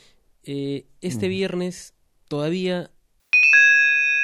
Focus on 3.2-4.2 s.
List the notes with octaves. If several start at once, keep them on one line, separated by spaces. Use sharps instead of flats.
D#7
E7
G#6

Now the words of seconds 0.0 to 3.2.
Eh, este viernes todavía